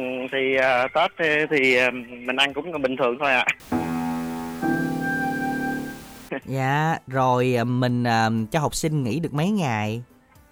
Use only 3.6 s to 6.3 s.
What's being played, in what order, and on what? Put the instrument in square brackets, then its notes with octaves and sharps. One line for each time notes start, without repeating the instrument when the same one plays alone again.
[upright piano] E2
[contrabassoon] D1 [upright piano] E3 [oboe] G5